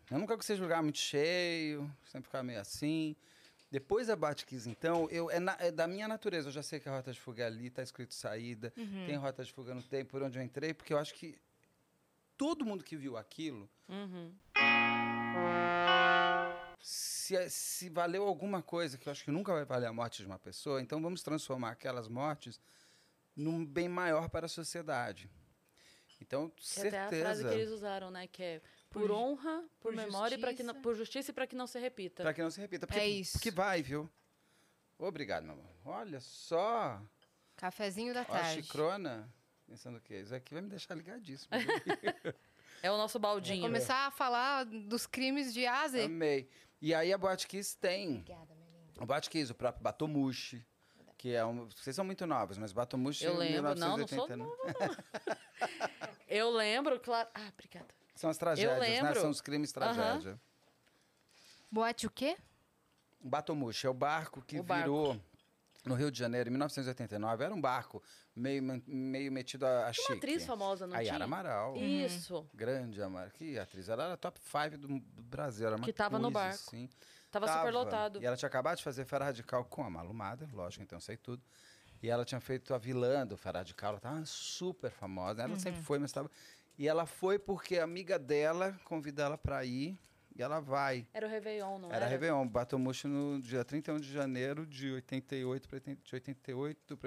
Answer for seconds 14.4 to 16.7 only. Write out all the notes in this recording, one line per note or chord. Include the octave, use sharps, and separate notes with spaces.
A#2 C#4 G#4
F3
F#4